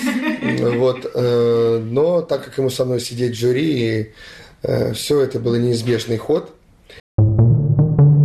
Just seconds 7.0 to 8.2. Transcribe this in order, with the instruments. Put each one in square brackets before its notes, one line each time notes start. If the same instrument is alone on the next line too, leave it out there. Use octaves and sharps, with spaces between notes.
[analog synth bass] A2
A#2
D#3
D3
D#3
D3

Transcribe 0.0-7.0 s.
Вот. Э, но так как ему со мной сидеть в жюри, э, все это было неизбежный ход–